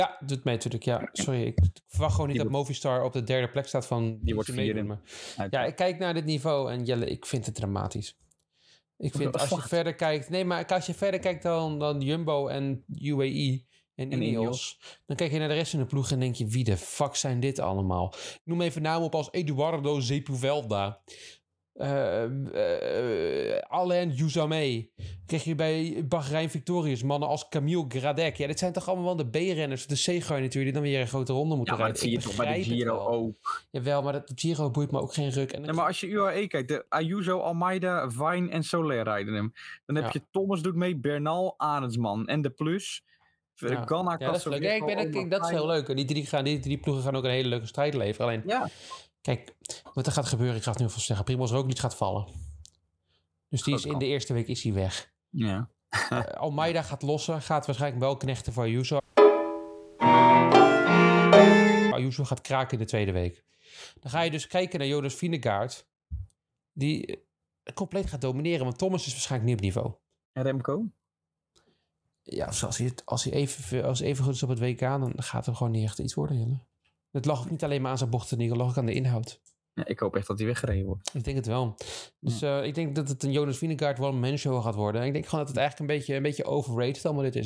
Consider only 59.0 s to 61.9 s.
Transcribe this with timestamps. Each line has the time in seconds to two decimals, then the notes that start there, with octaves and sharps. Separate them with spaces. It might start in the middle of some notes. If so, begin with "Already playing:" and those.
59.17 E4 G#4 D5
60.01 B2 E3 G3 A#5
60.52 D3 F4 G4 E5
60.85 F3 G#3 A#3
61.33 G#3 G4 A4 D#5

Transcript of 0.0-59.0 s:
Ja, doet mee natuurlijk. Ja, sorry. Ik, ik verwacht gewoon niet Die dat Movistar op de derde plek staat van... Die wordt vierde. maar- Ja, ik kijk naar dit niveau en Jelle, ik vind het dramatisch. Ik vind als je verder kijkt... Nee, maar als je verder kijkt dan, dan Jumbo en UAE en En Ineos... Ineos. dan kijk je naar de rest van de ploeg en denk je... wie de fuck zijn dit allemaal? Ik noem even namen op als Eduardo Zepuvelda... eh eh, Alain Youzame. Krijg je bij Bahrein Victorious mannen als Camille Gradec. Ja, dit zijn toch allemaal wel de B-renners, de C-garnituur... die dan weer een grote ronde moeten Ja, maar dat rijden. zie je toch bij de Giro wel. ook. Jawel, maar dat, de Giro boeit me ook geen ruk. En Nee, maar als je UAE kijkt, de Ayuso, Almeida, Vine en Soler rijden hem. Dan heb Ja. je Thomas doet mee, Bernal, Arendsman en de Plus. Ja. Ja, dat is leuk. Ja, ik ben, ik, dat is heel leuk. Die drie, gaan, die drie ploegen gaan ook een hele leuke strijd leveren. Alleen, Ja, kijk, wat er gaat gebeuren, ik ga het nu alvast zeggen. Primoz Roglic gaat vallen. Dus die is in de eerste week is hij weg. ja. Eh, Almeida gaat lossen, gaat waarschijnlijk wel knechten voor Ayuso.